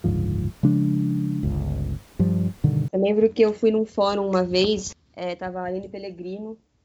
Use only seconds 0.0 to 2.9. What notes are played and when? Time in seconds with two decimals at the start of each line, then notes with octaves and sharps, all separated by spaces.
0.04 F#1 D2 G#2 F3
0.63 C#3 F3 G#3 D4
1.43 G1 C#2
2.19 G2 F3 G3
2.64 G2 B2 D3 D#3